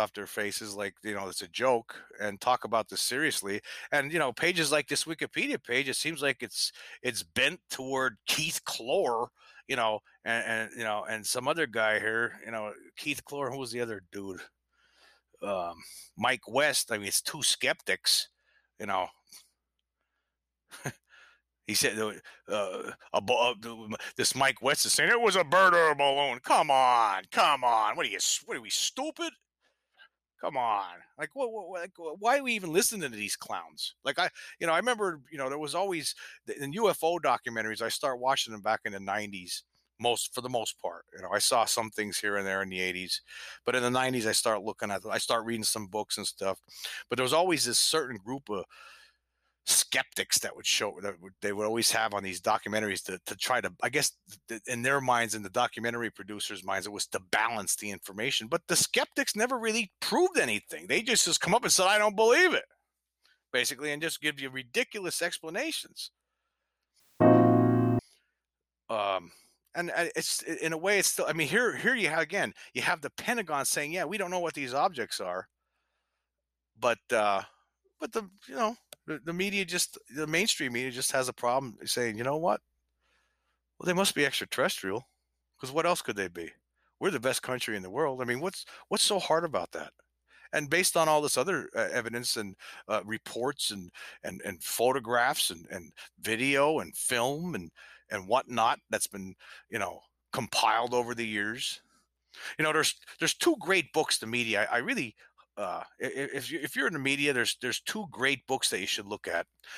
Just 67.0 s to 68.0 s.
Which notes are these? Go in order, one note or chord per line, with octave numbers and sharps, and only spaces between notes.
A#2 F3 C4 D#4 F#4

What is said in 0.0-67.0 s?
off their faces like you know it's a joke and talk about this seriously. And you know pages like this wikipedia page it seems like it's it's bent toward keith Kloor you know and, and you know and some other guy here you know keith Kloor who was the other dude? Um, mike west i mean it's two skeptics you know he said, uh, uh, "This Mike West is saying it was a bird or a balloon." Come on, come on. What are you? What are we stupid? Come on. Like, what, what, like, why are we even listening to these clowns? Like, I, you know, I remember, you know, there was always in UFO documentaries. I start watching them back in the '90s, most for the most part. You know, I saw some things here and there in the '80s, but in the '90s, I start looking at, I start reading some books and stuff. But there was always this certain group of skeptics that would show that they would always have on these documentaries to, to try to i guess in their minds in the documentary producers minds it was to balance the information but the skeptics never really proved anything they just just come up and said i don't believe it basically and just give you ridiculous explanations